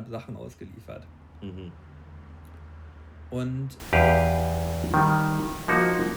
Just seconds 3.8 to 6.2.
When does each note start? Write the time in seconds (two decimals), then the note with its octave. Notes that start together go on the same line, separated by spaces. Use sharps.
3.93 E2 G4 B4 F5
4.94 D#3 G3
5.68 F3 A#3 D#4 F#4